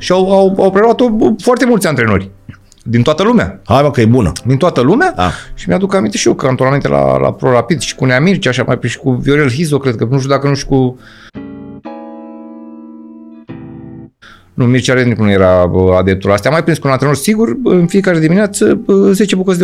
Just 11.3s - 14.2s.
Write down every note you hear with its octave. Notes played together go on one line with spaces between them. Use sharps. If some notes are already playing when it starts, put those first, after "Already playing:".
C#2 G2 C#3 G3 A3 C#4
A#3 D#4 E4 B4 C#5 G#5
D#2 A2 C3 E3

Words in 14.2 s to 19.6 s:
nu, Mircea Rednic nu era bă, adeptul astea. Am mai prins cu un antrenor sigur, bă, în fiecare dimineață bă, 10 bucăți de